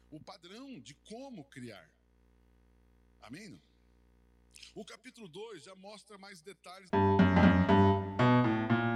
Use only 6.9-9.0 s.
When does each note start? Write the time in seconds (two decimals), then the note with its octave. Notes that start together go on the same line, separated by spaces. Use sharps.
6.93 G2
7.19 F#2
7.36 F2
7.43 F#2
7.69 G2
8.19 B2
8.44 A2
8.70 A#2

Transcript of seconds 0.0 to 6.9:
O padrão de como criar. Amém? Não? O capítulo 2 já mostra mais detalhes